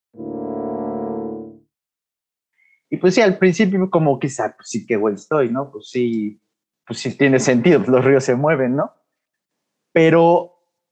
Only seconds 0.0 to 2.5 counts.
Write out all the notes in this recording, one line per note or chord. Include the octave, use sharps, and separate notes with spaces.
D2 A2 D3 A#3 E4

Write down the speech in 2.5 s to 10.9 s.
Y pues sí, al principio como quizá, pues sí, qué bueno estoy, ¿no? Pues sí, pues sí tiene sentido, pues los ríos se mueven, ¿no? Pero